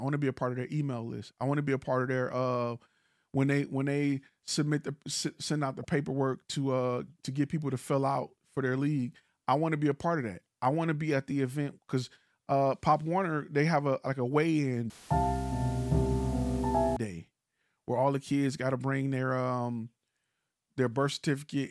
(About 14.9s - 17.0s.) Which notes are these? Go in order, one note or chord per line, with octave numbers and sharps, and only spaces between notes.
C2 F5 A5
B2
C2
B3
A5
E5 G#5